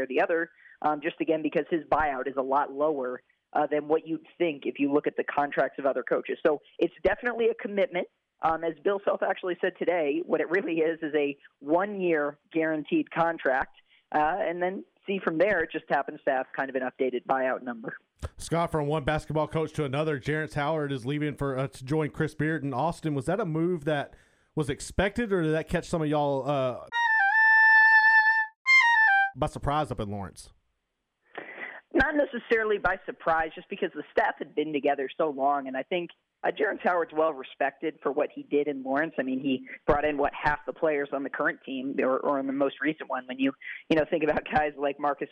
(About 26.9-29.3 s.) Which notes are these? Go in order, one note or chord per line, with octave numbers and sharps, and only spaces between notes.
A#5
A5
G5
A5
C6
A#5
A5
G5